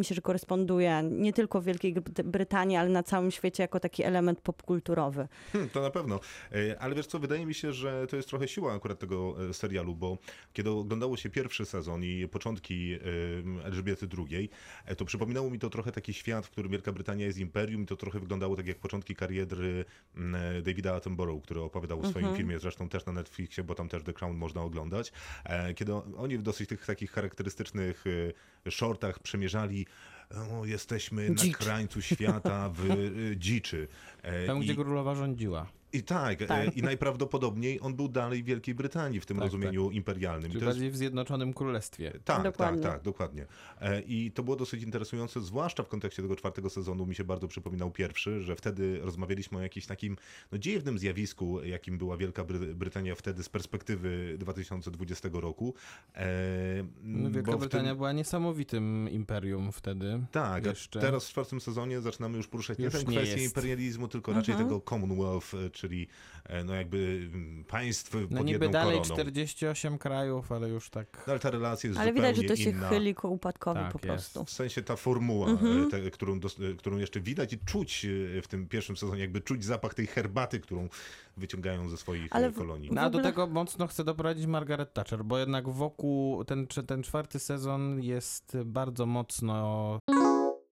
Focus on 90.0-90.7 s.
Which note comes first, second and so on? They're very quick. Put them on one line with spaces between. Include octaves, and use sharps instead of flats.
C#4 C#5 B4 F4 G#4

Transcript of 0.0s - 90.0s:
mi się, że koresponduje nie tylko w Wielkiej Bry- Brytanii, ale na całym świecie jako taki element popkulturowy. Hmm, To na pewno. E, Ale wiesz co, wydaje mi się, że to jest trochę siła akurat tego e, serialu, bo kiedy oglądało się pierwszy sezon i początki e, Elżbiety II, to przypominało mi to trochę taki świat, w którym Wielka Brytania jest imperium i to trochę wyglądało tak jak początki kariery Davida Attenborough, który opowiadał w swoim filmie, zresztą też na Netflixie, bo tam też The Crown można oglądać, kiedy oni w dosyć tych takich charakterystycznych shortach przemierzali o, jesteśmy na Dzicz. krańcu świata w e, dziczy. E, Tam, gdzie i- królowa rządziła. I tak, e, Tak. i najprawdopodobniej on był dalej w Wielkiej Brytanii w tym Tak, rozumieniu imperialnym. I Czyli to jest- bardziej w Zjednoczonym Królestwie. tak, Dokładnie. tak, tak, dokładnie. E, I to było dosyć interesujące, zwłaszcza w kontekście tego czwartego sezonu. Mi się bardzo przypominał pierwszy, że wtedy rozmawialiśmy o jakimś takim no, dziwnym zjawisku, jakim była Wielka Bry- Brytania wtedy z perspektywy 2020 roku. E, No, Wielka Brytania tym- była niesamowitym imperium wtedy. Tak, jeszcze. teraz w czwartym sezonie zaczynamy już poruszać nie Już tę nie kwestię jest. imperializmu, tylko raczej tego Commonwealth, e, czyli e, no jakby mm, państw No pod niby jedną dalej koroną. 48 krajów, ale już tak... No, ale ta relacja jest Ale widać, że to się inna. chyli ku upadkowi Tak, po jest. prostu. W sensie ta formuła, Mhm. e, te, którą, e, którą jeszcze widać i czuć w tym pierwszym sezonie, jakby czuć zapach tej herbaty, którą wyciągają ze swoich Ale Ale w- kolonii. No a do tego mocno chcę doprowadzić Margaret Thatcher, bo jednak wokół ten, ten czwarty sezon jest bardzo mocno